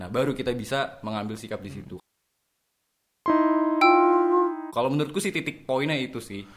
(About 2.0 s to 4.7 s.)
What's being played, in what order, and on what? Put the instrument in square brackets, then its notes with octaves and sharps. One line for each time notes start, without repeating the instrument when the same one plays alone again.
[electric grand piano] D#4 E4 C6
[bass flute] F4 [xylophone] G5 E6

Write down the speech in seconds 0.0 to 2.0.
Nah, baru kita bisa mengambil sikap di situ.